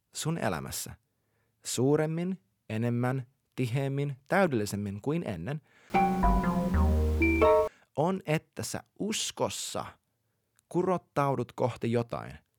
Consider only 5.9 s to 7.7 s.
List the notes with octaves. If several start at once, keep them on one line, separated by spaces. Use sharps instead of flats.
C2 F#3 G5
G1 F5 B5
F3
D#2
E4 D7
A4 D#5 A#5 C#6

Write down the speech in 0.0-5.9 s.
sun elämässä suuremmin, enemmän, tiheemmin, täydellisemmin kuin ennen,